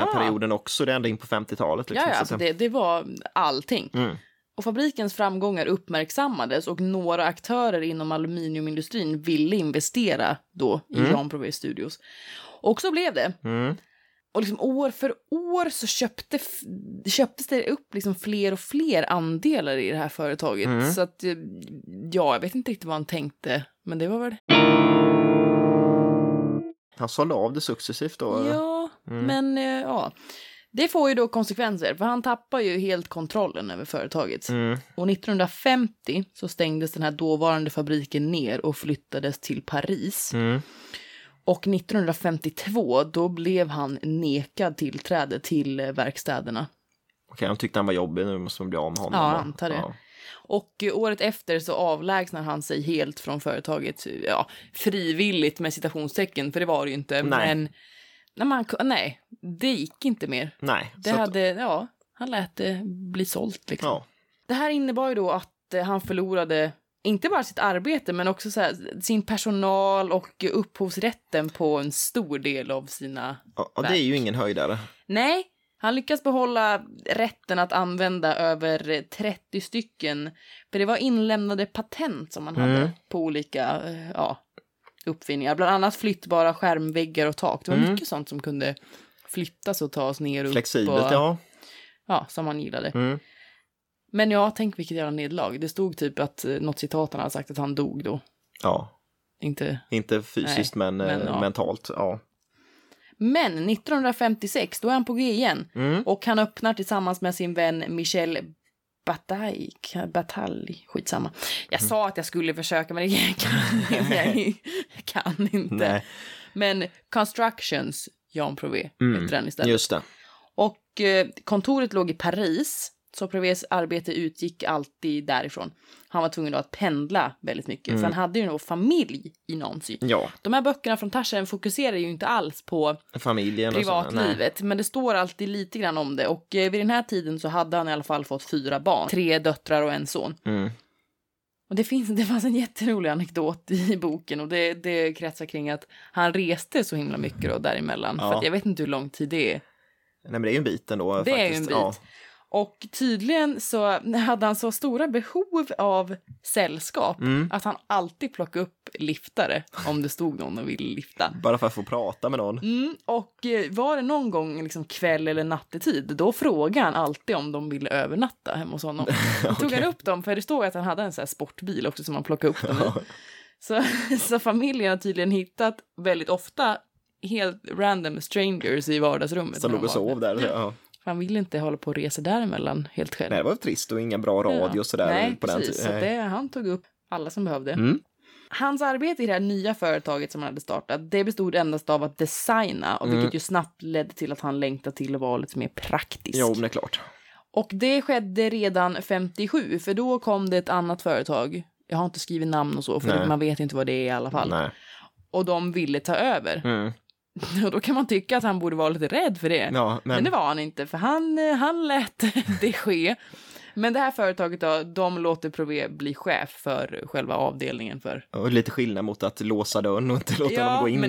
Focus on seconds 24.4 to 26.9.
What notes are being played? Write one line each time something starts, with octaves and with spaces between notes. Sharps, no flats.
A2 D3 D#3 E4 F4 A#4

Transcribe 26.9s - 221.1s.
Han sålde av det successivt då? Ja, mm. men eh, ja. Det får ju då konsekvenser, för han tappar ju helt kontrollen över företaget. Mm. Och 1950 så stängdes den här dåvarande fabriken ner och flyttades till Paris. Mm. Och 1952 då blev han nekad tillträde till eh, verkstäderna. Okej, han tyckte han var jobbig, nu måste man bli av med honom. Ja, antar det. Ja. Och eh, året efter så avlägsnar han sig helt från företaget, ja, frivilligt med citationstecken, för det var det ju inte. Nej. Men nej, man, nej, det gick inte mer. Nej. Det hade, att... ja, han lät det bli sålt liksom. Ja. Det här innebar ju då att eh, han förlorade inte bara sitt arbete men också så här, sin personal och upphovsrätten på en stor del av sina Ja, och det är ju ingen höjdare. Nej, han lyckas behålla rätten att använda över 30 stycken, för det var inlämnade patent som man mm. hade på olika eh, ja, uppfinningar, bland annat flyttbara skärmväggar och tak. Det var mm. mycket sånt som kunde flyttas och tas ner och Flexibelt, upp. Och, ja. Ja, som man gillade. Mm. Men ja, tänk vilket jävla nederlag. Det stod typ att eh, något citat han hade sagt att han dog då. Ja. Inte, Inte fysiskt nej, men, men ja. mentalt. Ja. Men 1956, då är han på G igen. Mm. Och han öppnar tillsammans med sin vän Michel Bataille, Bataille, skitsamma. Jag mm. sa att jag skulle försöka men jag kan, jag kan inte. Nej. Men Constructions, Jan Prové, mm. heter den istället. Just det. Och eh, kontoret låg i Paris. Så Prevés arbete utgick alltid därifrån. Han var tvungen att pendla väldigt mycket, mm. för han hade ju en familj i Nancy. Ja. De här böckerna från Taschen fokuserar ju inte alls på Familjen privatlivet, men det står alltid lite grann om det. Och eh, vid den här tiden så hade han i alla fall fått fyra barn, tre döttrar och en son. Mm. Och det, finns, det fanns en jätterolig anekdot i boken och det, det kretsar kring att han reste så himla mycket då däremellan. Ja. För jag vet inte hur lång tid det är. Nej men det är ju en bit ändå. Det faktiskt. är ju en bit. Ja. Och tydligen så hade han så stora behov av sällskap mm. att han alltid plockade upp liftare om det stod någon och ville lifta. Bara för att få prata med någon. Mm, och eh, var det någon gång liksom kväll eller nattetid, då frågade han alltid om de ville övernatta hemma hos honom. Okay. tog han upp dem, för det står att han hade en sån här sportbil också som han plockade upp dem i. så, så familjen har tydligen hittat väldigt ofta helt random strangers i vardagsrummet. Som låg och sov där. Ja. Han ville inte hålla på och resa däremellan helt själv. Nej, det var trist och inga bra radio ja. sådär. Nej, på precis. Den så det, han tog upp alla som behövde. Mm. Hans arbete i det här nya företaget som han hade startat, det bestod endast av att designa, och vilket mm. ju snabbt ledde till att han längtade till att vara lite mer praktisk. Jo, det är klart. Och det skedde redan 57, för då kom det ett annat företag. Jag har inte skrivit namn och så, för Nej. man vet inte vad det är i alla fall. Nej. Och de ville ta över. Mm. Och då kan man tycka att han borde vara lite rädd för det. Ja, men... men det var han inte, för han, eh, han lät det ske. Men det här företaget då, de låter Prové bli chef för själva avdelningen för... Och lite skillnad mot att låsa dörren och inte låta ja, dem gå in men